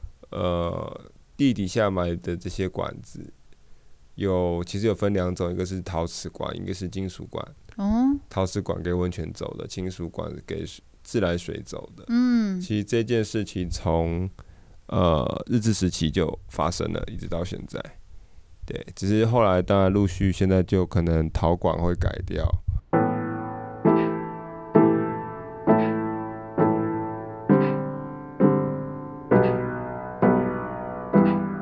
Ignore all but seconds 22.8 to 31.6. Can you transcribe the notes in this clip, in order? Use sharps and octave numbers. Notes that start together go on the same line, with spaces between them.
A2 E3 B3
E3 A3 E4 G4
E3 A3 E4 G4
A2 E3 A3 E4
A2 E3 A3 E4
D3 G3 C4
D3 G3 C4
B1 B2 G3 B3
B1 B2 G3 B3
G2 E3 G3 B3 E4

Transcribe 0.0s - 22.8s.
呃地底下埋的这些管子，有其实有分两种，一个是陶瓷管，一个是金属管。哦，陶瓷管给温泉走的，金属管给自来水走的。嗯，其实这件事情从呃日治时期就发生了，一直到现在。对，只是后来当然陆续现在就可能陶管会改掉，